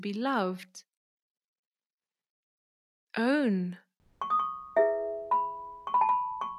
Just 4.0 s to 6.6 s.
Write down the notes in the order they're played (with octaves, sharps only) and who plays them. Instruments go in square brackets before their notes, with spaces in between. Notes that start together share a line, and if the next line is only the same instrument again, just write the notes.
[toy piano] C#6
D#6
C#6
E4 G#4 B4 E5
B5
C#6
B5
A5
B5
C#6